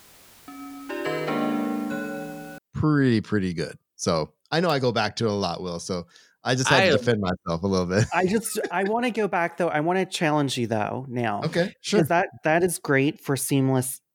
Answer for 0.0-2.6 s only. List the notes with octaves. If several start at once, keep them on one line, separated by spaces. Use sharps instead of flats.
C#4
D#4 F4 G4 D5
D#3 G4 A4 B4 D#5 G#6
G#3 A#3 D4 A#4 E5
E3 C#5 F#6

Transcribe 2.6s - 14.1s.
pretty pretty good so i know i go back to it a lot will so I just had I- to defend myself a little bit. I just I want to go back though. I want to challenge you though now. Okay, sure. That that is great for seamless